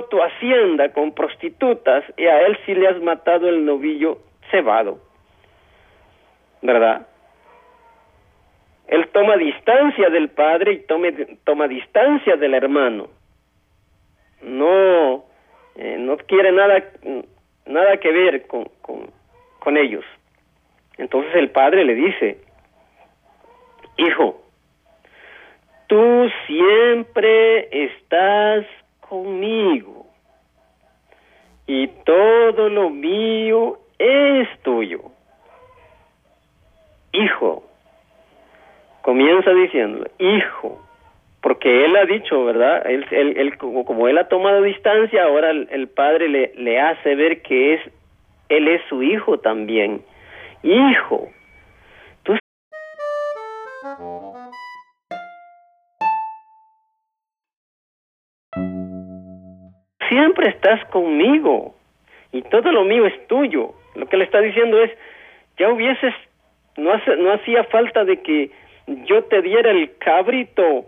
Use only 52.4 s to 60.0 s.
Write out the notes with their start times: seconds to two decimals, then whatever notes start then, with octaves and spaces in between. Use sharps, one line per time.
52.73 D#5
52.99 D5
53.36 A4
53.66 C5
53.83 C#4
53.98 F2
54.19 G2
54.33 B3
54.52 B5
55.11 F5
56.01 A5
58.53 F#2 E5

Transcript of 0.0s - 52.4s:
tu hacienda con prostitutas y a él sí le has matado el novillo cebado, ¿verdad? Él toma distancia del padre y tome, toma distancia del hermano. No, eh, no quiere nada, nada que ver con, con, con ellos. Entonces el padre le dice, hijo, tú siempre estás conmigo y todo lo mío es tuyo. Hijo, comienza diciendo, hijo, porque él ha dicho, ¿verdad? Él, él, como, él ha tomado distancia, ahora el, padre le, le hace ver que es, él es su hijo también. Hijo, tú